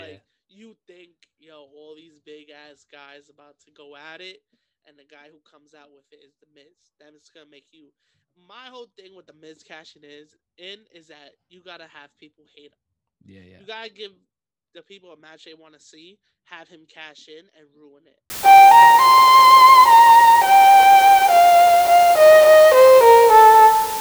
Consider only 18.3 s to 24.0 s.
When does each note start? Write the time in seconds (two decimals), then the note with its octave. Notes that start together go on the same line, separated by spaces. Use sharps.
18.45 G5
18.74 A#5
19.03 C6
19.89 A#5
20.46 G5
21.31 F5
21.89 F5
22.18 D#5
22.46 D#5
22.74 C5
23.04 A#4
23.32 A4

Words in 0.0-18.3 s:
Like you think, yo, all these big ass guys about to go at it, and the guy who comes out with it is the Miz. That is gonna make you. My whole thing with the Miz cashing is in is that you gotta have people hate him. Yeah, yeah. You gotta give the people a match they want to see, have him cash in and ruin it,